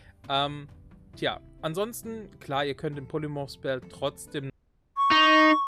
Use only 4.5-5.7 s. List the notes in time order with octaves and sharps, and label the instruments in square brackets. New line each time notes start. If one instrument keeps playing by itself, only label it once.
[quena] C#6
[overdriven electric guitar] D#4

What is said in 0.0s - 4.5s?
Ähm, tja, ansonsten, klar, ihr könnt den Polymorph-Spell trotzdem